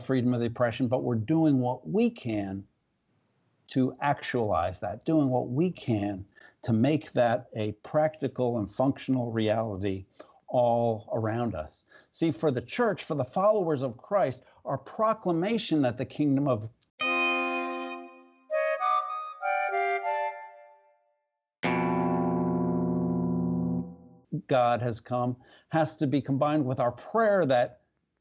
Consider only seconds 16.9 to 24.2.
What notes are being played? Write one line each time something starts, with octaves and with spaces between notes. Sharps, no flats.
C4 F4 D#5
C#5 D#5
F#5 D6 D#6
D#6
D5 F#5 G5 F6
G4 F5
D5 F5 A5
F2 B2